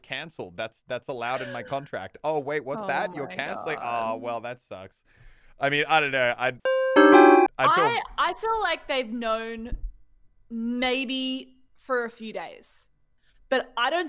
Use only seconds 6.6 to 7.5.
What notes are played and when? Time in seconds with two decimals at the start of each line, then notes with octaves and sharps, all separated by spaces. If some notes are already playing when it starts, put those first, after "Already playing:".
6.65 C5
6.96 D4 D#4 G4 C#5 E6 G6
7.12 F4 F#4 G5 G#5